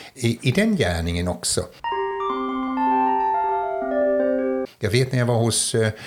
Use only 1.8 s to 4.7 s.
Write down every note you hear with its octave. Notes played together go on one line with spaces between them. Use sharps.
A#5
G4 C6
G4
D6
C4 C6
D6
C4 C6
C4 C6
A5
G4 G5
A5
G4 A#5
A5
G4
F5
G4
F5
G4 E5
C4
D5
G4
C4 C5
G4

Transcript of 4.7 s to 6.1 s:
Jag vet när jag var hos eh,